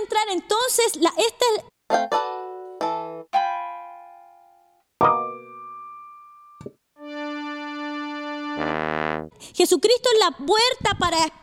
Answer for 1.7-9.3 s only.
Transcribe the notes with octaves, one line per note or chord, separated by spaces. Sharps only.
A3 C4 F5 G5
F#4 A4 B4 D5
E3 A4
F4 G5 G#5 B5
B2 A#3 D#5 D6
D4 D5
D#2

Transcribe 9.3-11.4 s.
Jesucristo es la puerta para